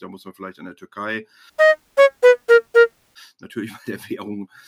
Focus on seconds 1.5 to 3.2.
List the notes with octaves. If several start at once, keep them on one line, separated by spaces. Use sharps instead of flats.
D#5
C#5
B4
A#4
A#4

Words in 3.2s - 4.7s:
natürlich bei der Währung